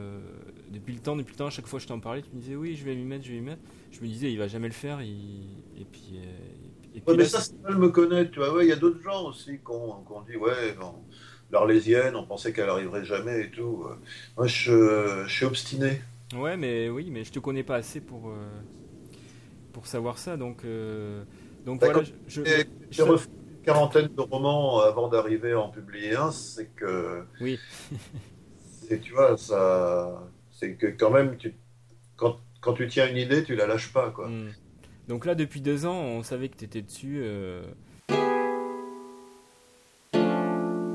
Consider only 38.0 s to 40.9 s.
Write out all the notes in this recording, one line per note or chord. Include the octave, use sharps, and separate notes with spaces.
B3 G4 G#4 E5
F3 A3 C#4 D4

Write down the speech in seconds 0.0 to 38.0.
depuis le temps, depuis le temps, à chaque fois que je t'en parlais, tu me disais oui, je vais m'y mettre, je vais m'y mettre. Je me disais, il va jamais le faire, et puis, mais ça, c'est mal me connaître, tu vois. Il y a d'autres gens aussi qui ont, dit, ouais, l'Arlésienne, on pensait qu'elle arriverait jamais et tout. Moi, je, suis obstiné. Ouais, mais oui, mais je te connais pas assez pour, euh, pour savoir ça, donc. Euh, donc voilà, je. J'ai refait une quarantaine de romans avant d'arriver à en publier un, c'est que. Oui. c'est, tu vois, ça. C'est que quand même, tu, quand, quand tu tiens une idée, tu la lâches pas, quoi. Hmm. Donc là, depuis deux ans, on savait que tu étais dessus. Euh,